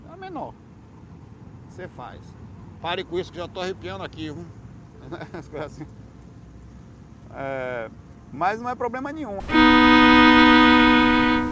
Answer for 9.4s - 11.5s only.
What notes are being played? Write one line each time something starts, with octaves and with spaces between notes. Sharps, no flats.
B3 D#4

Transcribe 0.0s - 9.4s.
É a menor. Você faz. Pare com isso que já estou arrepiando aqui, viu? As coisas assim. É... Mas não é problema nenhum.